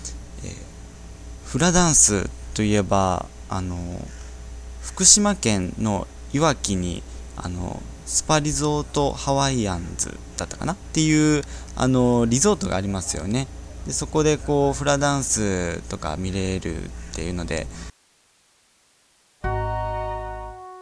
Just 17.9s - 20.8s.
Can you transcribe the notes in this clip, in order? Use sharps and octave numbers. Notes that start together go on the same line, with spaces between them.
G#1 F#4 D#5 A#5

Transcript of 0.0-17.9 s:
えー、フラダンスといえばあの福島県のいわきにあのスパリゾートハワイアンズだったかなっていうあのリゾートがありますよね。でそこでこうフラダンスとか見れるっていうので